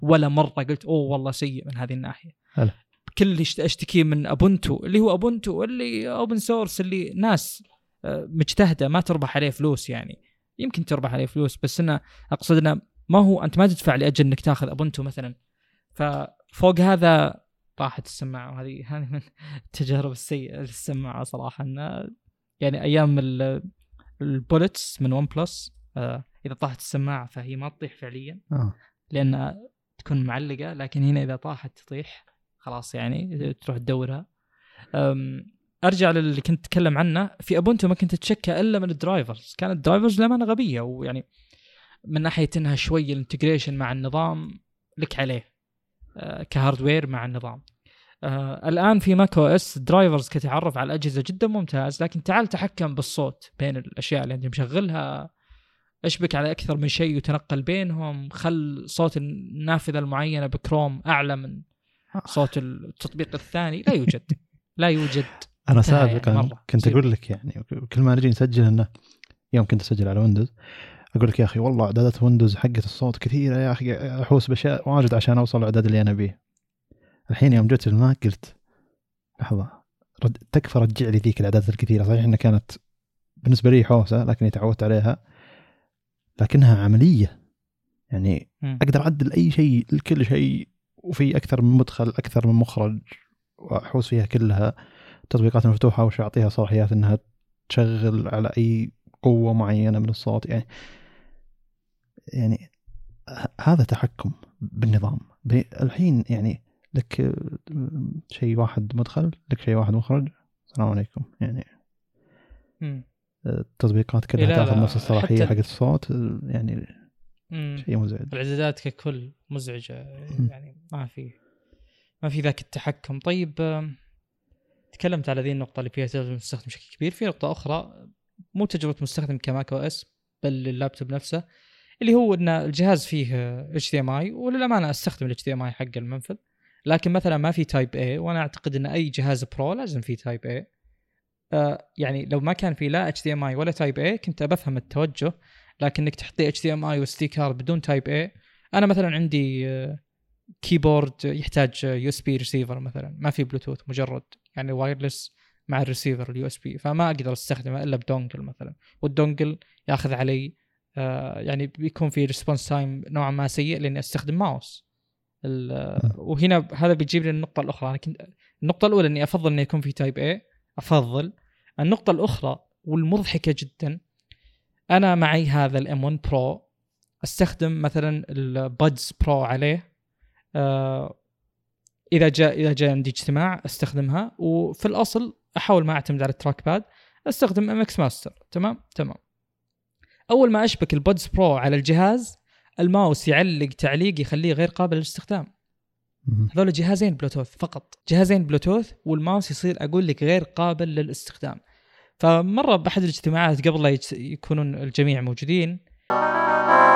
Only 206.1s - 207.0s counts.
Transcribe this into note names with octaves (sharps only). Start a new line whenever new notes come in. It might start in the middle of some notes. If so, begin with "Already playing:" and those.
Already playing: B2 G3
D#4
E4
D#4
C4 E4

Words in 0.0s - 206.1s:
ولا مرة قلت أوه والله سيء من هذه الناحية. هلا. كل اللي أشتكيه من Ubuntu اللي هو Ubuntu اللي open source اللي ناس آه، مجتهدة ما تربح عليه فلوس يعني. يمكن تربح عليه فلوس بس إنه أقصد إنه ما هو أنت ما تدفع لأجل إنك تاخذ Ubuntu مثلا. فوق هذا طاحت السماعة وهذه هذه من التجارب السيئة للسماعة صراحة. انه يعني أيام ال Bullets من OnePlus آه إذا طاحت السماعة فهي ما تطيح فعليا آه. لأن تكون معلقة لكن هنا إذا طاحت تطيح خلاص يعني تروح تدورها. أرجع للي كنت أتكلم عنه. في Ubuntu ما كنت تشكى إلا من ال drivers. كانت ال drivers للأمانة غبية ويعني من ناحية إنها شوي ال integration مع النظام لك عليه. ك hardware مع النظام. آه الآن في Mac OS drivers كتعرف على الأجهزة جدا ممتاز لكن تعال تحكم بالصوت بين الأشياء اللي أنت مشغلها. اشبك على أكثر من شيء وتنقل بينهم؟ خل صوت النافذة المعينة بكروم أعلى من صوت التطبيق الثاني. لا يوجد. لا يوجد. أنا سابقا يعني كنت أقول لك يعني كل ما نجي نسجل إنه يوم كنت أسجل على Windows أقول لك يا أخي والله إعدادات Windows حقت الصوت كثيرة يا أخي أحوس بأشياء واجد عشان أوصل الاعداد اللي أنا أبيه الحين يوم جيت ال Mac قلت لحظة رد تكفى رجع لي ذيك الإعدادات الكثيرة. صحيح إنها كانت بالنسبة لي حوسة لكني تعودت عليها. لكنها عملية. يعني م. أقدر أعدل أي شيء لكل شيء وفي أكثر من مدخل أكثر من مخرج وأحوس فيها كلها. التطبيقات المفتوحه وش أعطيها صلاحيات إنها تشغل على أي قوة معينة من الصوت. يعني هذا تحكم بالنظام. الحين يعني لك شيء واحد مدخل لك شيء واحد مخرج. السلام عليكم. يعني التطبيقات كلها تاخذ نفس الصلاحية حقت الصوت يعني شيء مزعج. الإعدادات ككل مزعجة يعني ما في ما في ذاك التحكم. طيب تكلمت على ذي النقطة اللي فيها تجربة المستخدم بشكل كبير، في نقطة أخرى مو تجربة مستخدم ك Mac OS بل اللابتوب نفسه. اللي هو إن الجهاز فيه HDMI وللأمانة أستخدم ال HDMI حق المنفذ. لكن مثلا ما في Type-A وأنا أعتقد إن أي جهاز Pro لازم فيه Type-A آه يعني لو ما كان في لا اتش دي إم آي ولا تايب اي كنت بفهم التوجه. لكن انك تحط لي HDMI و SD card بدون Type-A أنا مثلا عندي آه keyboard يحتاج USB receiver مثلا. ما في بلوتوث مجرد يعني wireless مع ال receiver ال USB فما أقدر أستخدمه إلا ب dongle مثلا. وال dongle ياخذ علي آه يعني بيكون في response time نوعا ما سيء لإني أستخدم ماوس وهنا هذا بيجيب لي النقطة الأخرى. أنا كنت النقطة الأولى إني أفضل انه يكون في Type-A أفضل. النقطة الأخرى والمضحكة جدا أنا معي هذا ال M1 Pro أستخدم مثلا ال Buds Pro عليه. آه إذا جاء إذا جاء عندي اجتماع أستخدمها. وفي الأصل أحاول ما أعتمد على ال trackpad أستخدم MX Master تمام؟ تمام. أول ما أشبك ال Buds Pro على الجهاز الماوس يعلق تعليق يخليه غير قابل للاستخدام. هذول جهازين بلوتوث فقط. جهازين Bluetooth وال mouse يصير أقول لك غير قابل للاستخدام. فمرة بأحد الاجتماعات قبل لا يكونون الجميع موجودين